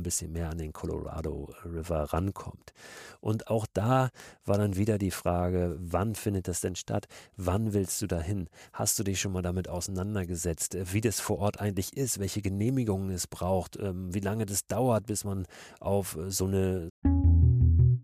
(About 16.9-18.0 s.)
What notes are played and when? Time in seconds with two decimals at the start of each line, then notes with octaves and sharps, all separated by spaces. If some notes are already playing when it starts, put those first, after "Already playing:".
17.05 E2 C#4
17.24 E2
17.42 B2
17.61 E2
17.79 B2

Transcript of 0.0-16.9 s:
bisschen mehr an den Colorado River rankommt. Und auch da war dann wieder die Frage, wann findet das denn statt? Wann willst du dahin? Hast du dich schon mal damit auseinandergesetzt, wie das vor Ort eigentlich ist, welche Genehmigungen es braucht, ähm, wie lange das dauert, bis man auf so eine,